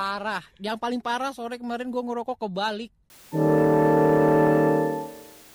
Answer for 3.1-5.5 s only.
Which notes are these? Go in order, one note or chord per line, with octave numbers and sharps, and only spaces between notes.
D#3 G3 A#3 C#4 A4 A5